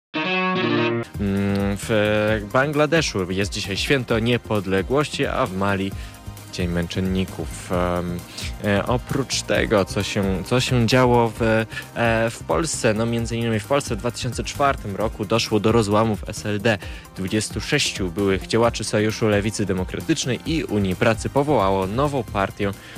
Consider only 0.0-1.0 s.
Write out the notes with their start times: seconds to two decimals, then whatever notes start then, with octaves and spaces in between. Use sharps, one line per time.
0.15 D#3
0.25 F#3
0.56 A#2 F#3
0.63 D#3
0.70 D3
0.77 D#3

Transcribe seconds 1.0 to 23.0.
Mm, w Bangladeszu jest dzisiaj święto niepodległości, a w Mali Dzień Męczenników. E, oprócz tego, co się, co się działo w, e, w Polsce, no między innymi w Polsce w 2004 roku doszło do rozłamów SLD. 26 byłych działaczy Sojuszu Lewicy Demokratycznej i Unii Pracy powołało nową partię